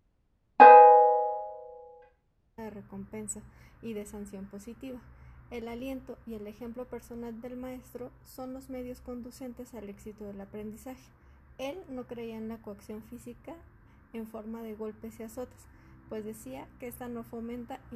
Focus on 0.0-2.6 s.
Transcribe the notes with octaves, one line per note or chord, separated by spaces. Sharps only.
B4 C5 D#5 G#5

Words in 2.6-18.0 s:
de recompensa y de sanción positiva. El aliento y el ejemplo personal del maestro son los medios conducentes al éxito del aprendizaje. Él no creía en la coacción física en forma de golpes y azotes, pues decía que ésta no fomenta y